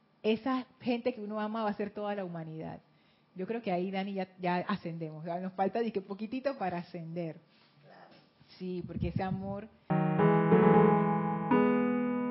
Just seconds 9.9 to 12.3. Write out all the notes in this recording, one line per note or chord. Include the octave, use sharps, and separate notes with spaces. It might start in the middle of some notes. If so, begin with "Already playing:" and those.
Already playing: D#3 F#3
E3 G#3
F#3 A3
E3 G#3
E3 G#3
G#3 B3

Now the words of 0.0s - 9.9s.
esa gente que uno ama va a ser toda la humanidad. Yo creo que ahí, Dani, ya, ya ascendemos. Nos falta de que poquitito para ascender. Sí, porque ese amor